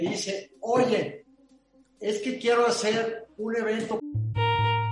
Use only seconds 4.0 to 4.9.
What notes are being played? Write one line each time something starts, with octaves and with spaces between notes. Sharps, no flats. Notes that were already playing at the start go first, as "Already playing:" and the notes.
Already playing: D4
A2
A2 A#4
A2